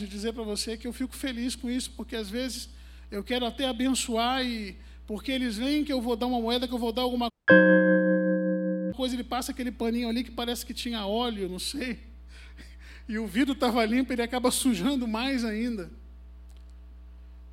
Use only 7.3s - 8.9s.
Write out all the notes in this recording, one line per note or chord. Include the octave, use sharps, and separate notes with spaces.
F#3 D#4 C5 G6 G#6